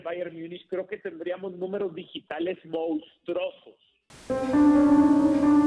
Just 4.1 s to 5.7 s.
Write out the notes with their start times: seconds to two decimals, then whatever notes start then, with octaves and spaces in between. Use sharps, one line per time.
4.30 C4
4.53 D4
4.75 C#4
4.87 D4
4.98 D#4
5.19 D#4
5.43 D4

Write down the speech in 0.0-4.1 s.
Bayern Múnich, creo que tendríamos números digitales monstruosos,